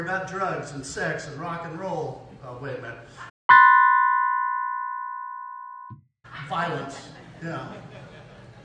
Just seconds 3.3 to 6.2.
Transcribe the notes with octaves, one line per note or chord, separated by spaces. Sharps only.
B5 C6 F#6 A6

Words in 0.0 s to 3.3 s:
about drugs and sex and rock and roll. Oh, wait a minute.